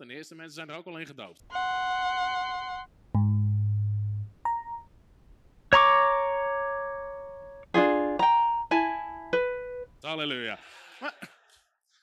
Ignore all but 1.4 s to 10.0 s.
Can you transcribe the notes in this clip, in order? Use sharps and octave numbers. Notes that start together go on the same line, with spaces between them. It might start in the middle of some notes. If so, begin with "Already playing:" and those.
F#5 C6
G#2
A#5
C#5 A#5 C#6 D6
D4 D#4 F4 G#4
G5 A#5
E4 G#5 A5
B4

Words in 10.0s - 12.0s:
Halleluja. Maar,